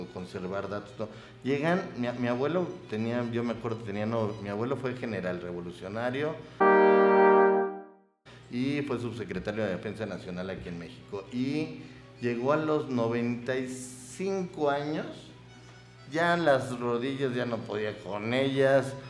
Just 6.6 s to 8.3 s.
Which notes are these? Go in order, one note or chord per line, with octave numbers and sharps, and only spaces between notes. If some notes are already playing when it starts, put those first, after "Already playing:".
Already playing: G3 A#3 D#4 G4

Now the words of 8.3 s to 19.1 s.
y fue subsecretario de Defensa Nacional aquí en México y llegó a los 95 años, ya las rodillas ya no podía con ellas,